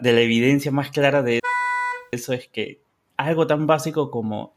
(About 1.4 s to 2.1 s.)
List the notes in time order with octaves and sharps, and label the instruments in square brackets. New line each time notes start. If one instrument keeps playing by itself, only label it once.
[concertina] B4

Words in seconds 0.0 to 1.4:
de la evidencia más clara de